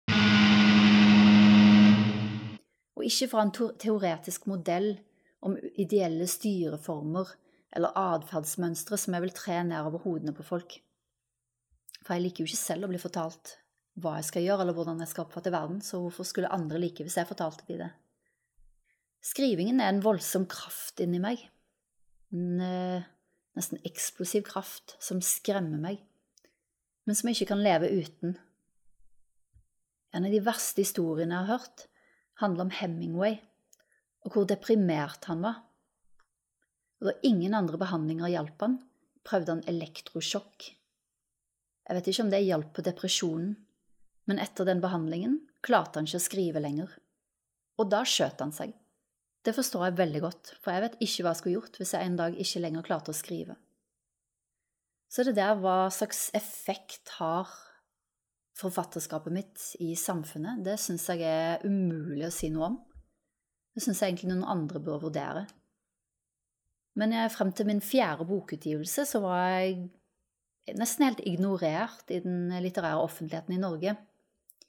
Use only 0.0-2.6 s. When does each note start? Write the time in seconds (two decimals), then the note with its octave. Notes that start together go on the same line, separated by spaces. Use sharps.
0.09 A2 G#3